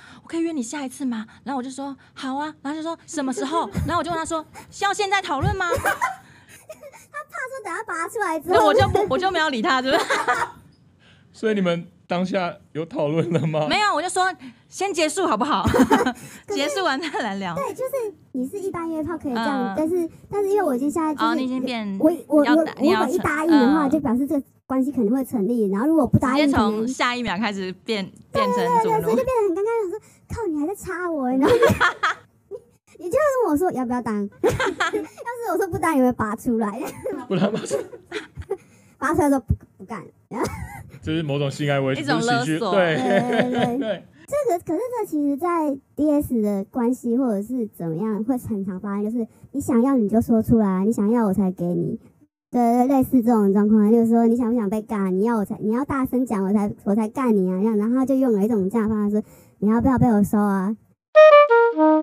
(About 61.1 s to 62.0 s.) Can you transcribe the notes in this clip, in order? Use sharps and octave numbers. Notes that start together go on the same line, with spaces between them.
D#5
D5
A#4
D#4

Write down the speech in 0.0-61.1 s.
：“我可以约你下一次吗？”然后我就说：“好啊。”然后就说：“什么时候？”然后我就问他说：“需要现在讨论吗？” 他怕说等下拔出来之后，我就不我就没有理他，是不是？所以你们。当下有讨论了吗？没有，我就说先结束好不好？结束完再来聊。对，就是你是一般约炮可以这样，嗯、但是但是因为我已经现在就是、哦、你已经变我我我你要我一答应的话，就表示这个关系肯定会成立。然后如果不答应，从下一秒开始变变成主奴，所以就变得很尴尬。我说靠，你还在插我，然后你你就跟我说要不要当？要是我说不当，你会拔出来？不然拔出来，拔出来都不不干。就是某种性爱危险，一种勒索。对对对对，这个可是这其实，在 DS 的关系或者是怎么样，会很常发生，就是你想要你就说出来，你想要我才给你。对对，类似这种状况，就是说你想不想被干，你要我才，你要大声讲我才我才干你啊，这样，然后他就用了一种这样的方式，你要不要被我收啊？